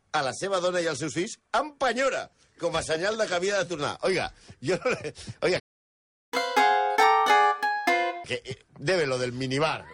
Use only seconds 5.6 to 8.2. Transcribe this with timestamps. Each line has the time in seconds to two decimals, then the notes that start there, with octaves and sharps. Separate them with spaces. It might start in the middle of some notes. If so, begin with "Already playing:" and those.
6.33 B4 C5 F5
6.56 G#4 C5 F5 F#5
6.98 A4 G5 A#5 D6
7.26 G#4 D5 F#5
7.62 G#5
7.87 F4 B4 C5